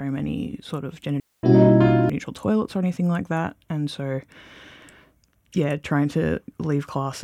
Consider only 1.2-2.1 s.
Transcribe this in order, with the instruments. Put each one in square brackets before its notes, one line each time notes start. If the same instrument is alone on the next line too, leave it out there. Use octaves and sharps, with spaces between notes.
[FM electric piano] B2 G3 A#3 C#4 F#4 [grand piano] E4
[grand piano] D#4
E4
F4